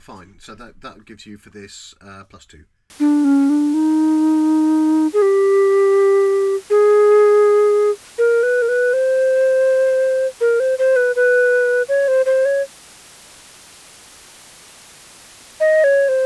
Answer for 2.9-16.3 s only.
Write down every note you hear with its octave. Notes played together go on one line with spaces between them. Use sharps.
D4
C#4
D4
D#4
G#4
G4
G#4
A#4
B4
A#4
B4
C5
A#4
C5
C5
B4
B4
C#5
C5
C5
C#5
D#5
C#5
C5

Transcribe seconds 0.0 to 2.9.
Fine. So that that gives you for this uh, plus two.